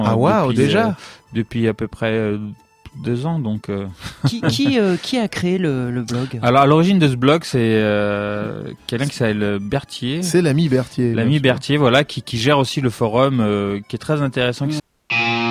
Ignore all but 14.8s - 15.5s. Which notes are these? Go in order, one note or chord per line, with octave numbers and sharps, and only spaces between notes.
A#2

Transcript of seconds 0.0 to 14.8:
Ah waouh, depuis, déjà. euh, depuis à peu près euh, deux ans. Donc, euh. qui qui, euh, qui a créé le, le blog alors à l'origine de ce blog, c'est euh, quelqu'un qui s'appelle Berthier. C'est l'ami Berthier. L'ami. Berthier, voilà, qui, qui gère aussi le forum, euh, qui est très intéressant, qui Ouais.